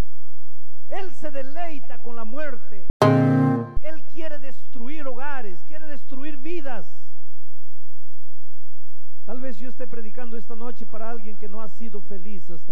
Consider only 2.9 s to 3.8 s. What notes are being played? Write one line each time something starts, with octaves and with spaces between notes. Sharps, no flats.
A#2 D3 G#3 C4